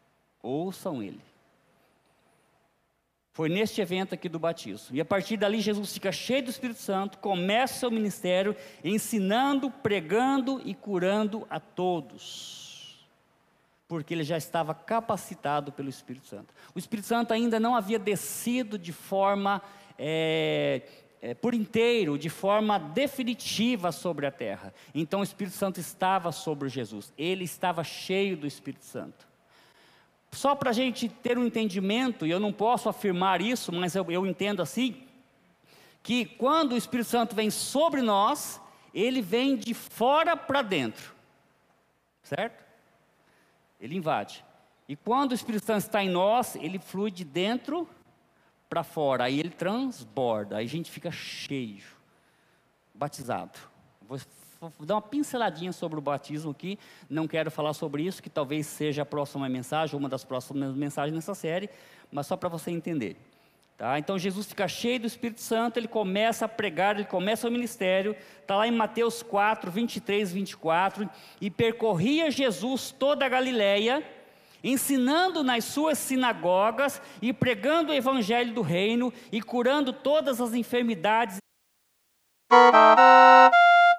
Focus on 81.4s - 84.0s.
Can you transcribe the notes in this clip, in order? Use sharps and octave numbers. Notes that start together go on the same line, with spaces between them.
B3 A#4 B5 C#6
A3 D#4 E5 G5
C4 F#5 A#5 E6
F5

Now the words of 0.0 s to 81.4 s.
ouçam ele. Foi neste evento aqui do batismo. E a partir dali, Jesus fica cheio do Espírito Santo, começa o seu ministério, ensinando, pregando e curando a todos. Porque ele já estava capacitado pelo Espírito Santo. O Espírito Santo ainda não havia descido de forma é, é, por inteiro, de forma definitiva sobre a terra. Então o Espírito Santo estava sobre Jesus, ele estava cheio do Espírito Santo. Só para a gente ter um entendimento, e eu não posso afirmar isso, mas eu, eu entendo assim, que quando o Espírito Santo vem sobre nós, ele vem de fora para dentro, certo? Ele invade. E quando o Espírito Santo está em nós, ele flui de dentro para fora, aí ele transborda, aí a gente fica cheio, batizado. Vou, vou dar uma pinceladinha sobre o batismo aqui, não quero falar sobre isso, que talvez seja a próxima mensagem, uma das próximas mensagens nessa série, mas só para você entender. Tá? Então Jesus fica cheio do Espírito Santo, ele começa a pregar, ele começa o ministério, está lá em Mateus 4, 23, 24, e percorria Jesus toda a Galileia, ensinando nas suas sinagogas e pregando o evangelho do reino e curando todas as enfermidades